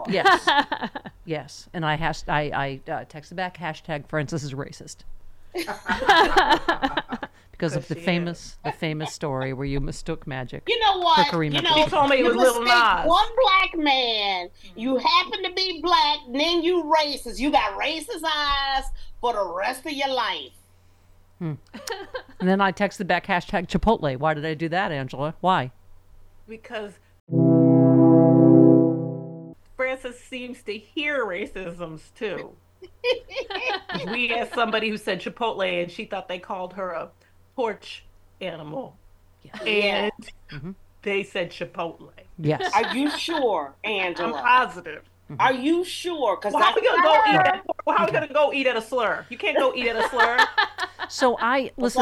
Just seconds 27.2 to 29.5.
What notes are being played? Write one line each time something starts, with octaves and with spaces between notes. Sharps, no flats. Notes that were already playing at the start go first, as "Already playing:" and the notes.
C3 E3